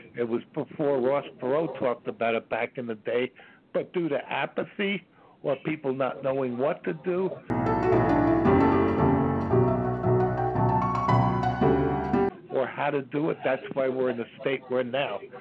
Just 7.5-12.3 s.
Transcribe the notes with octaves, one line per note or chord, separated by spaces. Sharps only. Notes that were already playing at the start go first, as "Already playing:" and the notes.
Already playing: B1 A2 E3
A4
F#4
B1 A2 E3 E4
D4
E4
F#1 E2 C#3 E3 G3 G4
A4
G4
F#1 E2 C#3 E3 G3 A4
B1 B2 F#3 G4
E5
F#5
B1 B2 F#3 E5
F#5
G5
C#2 B2 F#3 A5
A5
C#6
C#6
C#2 B2 F#3 B5
F#5
D2 C#3 G3
G3